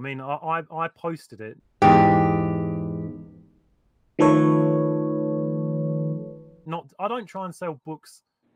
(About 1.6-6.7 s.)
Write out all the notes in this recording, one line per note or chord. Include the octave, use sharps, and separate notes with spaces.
E2 G#2 G4
D#3 F3 A3 A4 B4 C#5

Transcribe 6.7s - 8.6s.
Not, I don't try and sell books